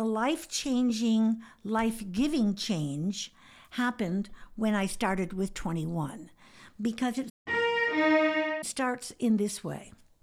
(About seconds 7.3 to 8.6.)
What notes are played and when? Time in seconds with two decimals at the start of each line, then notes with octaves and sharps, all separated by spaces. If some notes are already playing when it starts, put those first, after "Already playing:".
7.52 A#4
7.95 D#4